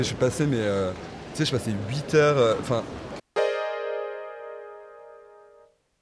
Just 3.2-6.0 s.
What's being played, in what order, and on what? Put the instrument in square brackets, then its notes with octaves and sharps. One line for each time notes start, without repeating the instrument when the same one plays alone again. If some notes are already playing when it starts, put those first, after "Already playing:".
[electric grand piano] G#4 A#4 C5 D5 D#5